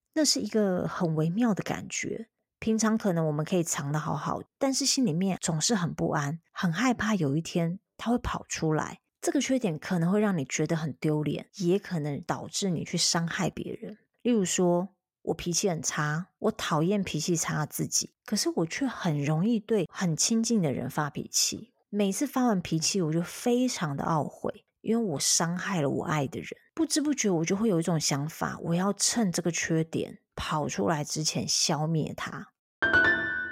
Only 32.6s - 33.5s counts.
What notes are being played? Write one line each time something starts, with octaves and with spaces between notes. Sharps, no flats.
G6
F#6
A6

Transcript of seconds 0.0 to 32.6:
那是一个很微妙的感觉。平常可能我们可以藏得好好，但是心里面总是很不安，很害怕有一天他会跑出来。这个缺点可能会让你觉得很丢脸，也可能导致你去伤害别人。例如说，我脾气很差，我讨厌脾气差自己，可是我却很容易对很亲近的人发脾气。每次发完脾气，我就非常的懊悔，因为我伤害了我爱的人。不知不觉，我就会有一种想法，我要趁这个缺点跑出来之前消灭它。